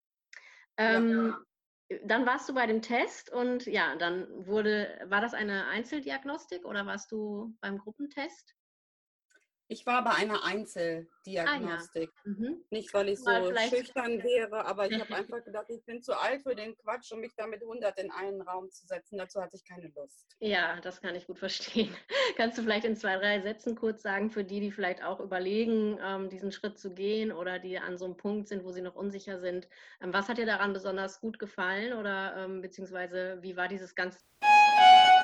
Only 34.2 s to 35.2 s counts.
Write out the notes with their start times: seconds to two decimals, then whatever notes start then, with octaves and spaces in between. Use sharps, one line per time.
34.44 G#5
34.80 F#5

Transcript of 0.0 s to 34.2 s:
Ähm, ja dann warst du bei dem Test und ja, dann wurde, war das eine Einzeldiagnostik oder warst du beim Gruppentest? Ich war bei einer Einzeldiagnostik. Ah, ja. mhm. Nicht, weil ich so schüchtern wäre, aber ich habe einfach gedacht, ich bin zu alt für den Quatsch, um mich da mit 100 in einen Raum zu setzen. Dazu hatte ich keine Lust. Ja, das kann ich gut verstehen. Kannst du vielleicht in zwei, drei Sätzen kurz sagen, für die, die vielleicht auch überlegen, ähm, diesen Schritt zu gehen oder die an so einem Punkt sind, wo sie noch unsicher sind. Ähm, was hat dir daran besonders gut gefallen oder ähm, beziehungsweise wie war dieses ganze